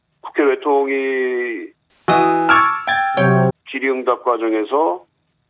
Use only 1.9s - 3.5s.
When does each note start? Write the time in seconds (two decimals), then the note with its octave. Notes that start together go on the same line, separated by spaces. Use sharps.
2.08 E3 F#4 D#5 D#6
2.49 A5 C#6 D6 E6 F6 G#6
2.87 G5 G#6 A6
3.17 C3 F#3 C#5 G5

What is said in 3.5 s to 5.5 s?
질의응답 과정에서